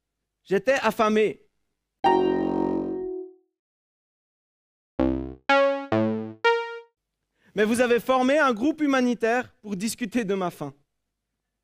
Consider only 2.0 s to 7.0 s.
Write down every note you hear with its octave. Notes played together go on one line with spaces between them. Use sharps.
F#1 E4 F#4 G5 A#5
C2
C#4
A2
A#4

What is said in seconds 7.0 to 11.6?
mais vous avez formé un groupe humanitaire pour discuter de ma faim.